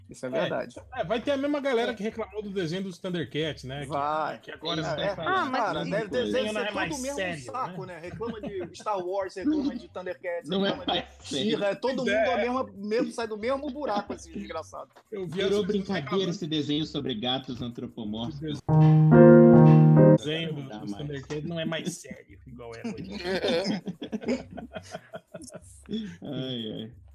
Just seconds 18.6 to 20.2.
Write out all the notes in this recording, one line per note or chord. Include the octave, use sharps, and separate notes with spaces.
D#3
A#3 F4 C5
D#3
G3 D#4 C5